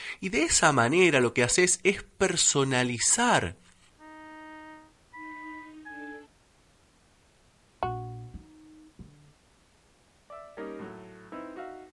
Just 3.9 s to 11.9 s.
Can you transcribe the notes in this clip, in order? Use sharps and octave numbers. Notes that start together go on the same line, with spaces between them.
D#4
D#4 B5
D4 A4 G#5
A#1 F#4
D#4
D3
D5 E5
G3 A#3 C#4 D#4 A#4 D#5
A2 F#3 A3
C4 D#4 E4 B4 E5
D#4 F#4 E5 F5